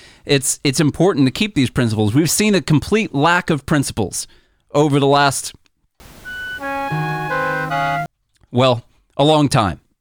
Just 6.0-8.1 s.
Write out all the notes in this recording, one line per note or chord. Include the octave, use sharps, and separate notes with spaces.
F#6
C#4 G#5
D#3 F#4
C4 B4 C5
C#4 F5 D#6 F#6 B6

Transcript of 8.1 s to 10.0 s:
well, a long time.